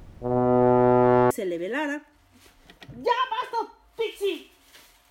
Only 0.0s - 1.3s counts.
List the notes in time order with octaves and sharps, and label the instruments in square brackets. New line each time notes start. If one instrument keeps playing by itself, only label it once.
[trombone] B2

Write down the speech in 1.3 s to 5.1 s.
se le velara. ¡Ya basta, Pixie!